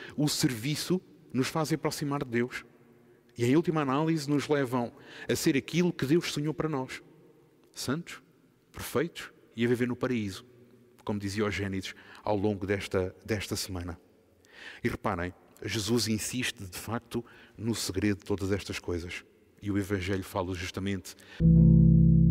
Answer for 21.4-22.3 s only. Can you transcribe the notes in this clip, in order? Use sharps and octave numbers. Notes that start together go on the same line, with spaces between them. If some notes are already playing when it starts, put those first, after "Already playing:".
Already playing: C2 C3 E3 A3 E4
C2 C3 E3 A3 E4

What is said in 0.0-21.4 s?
o serviço, nos fazem aproximar de Deus. E, em última análise, nos levam a ser aquilo que Deus sonhou para nós: santos, perfeitos e a viver no paraíso, como dizia Gênesis ao longo desta, desta semana. E reparem, Jesus insiste de facto no segredo de todas estas coisas. E o Evangelho fala justamente